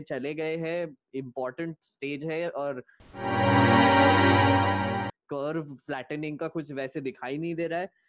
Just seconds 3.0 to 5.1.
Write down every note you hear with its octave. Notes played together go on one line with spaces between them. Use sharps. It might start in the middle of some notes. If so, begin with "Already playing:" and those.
G2 A#2 C#4 G5 A#5 B5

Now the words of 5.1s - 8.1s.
कर्व फ्लैटनिंग का कुछ वैसे दिखाई नहीं दे रहा है